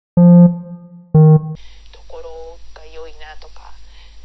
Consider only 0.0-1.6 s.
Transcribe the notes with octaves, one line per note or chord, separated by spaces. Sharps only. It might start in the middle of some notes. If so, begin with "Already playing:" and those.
F3
D#3